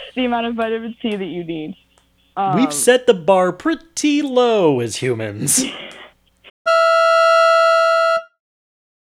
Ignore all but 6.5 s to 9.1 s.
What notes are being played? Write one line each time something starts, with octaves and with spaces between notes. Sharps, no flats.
E5 F6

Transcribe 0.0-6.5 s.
The amount of vitamin C that you need. Um, We've set the bar pretty low as humans.